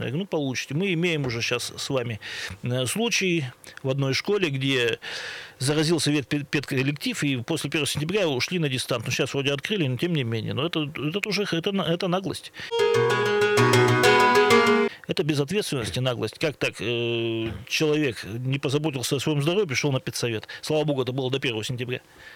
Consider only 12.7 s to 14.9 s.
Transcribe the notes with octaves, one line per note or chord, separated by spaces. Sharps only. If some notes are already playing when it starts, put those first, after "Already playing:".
Already playing: A#4
G#3
B2
G#3 G#4
G#3
G#3
B2 D#4
B2
B2
G#3 B3
G#3
G#3
G#3 A#3
G#3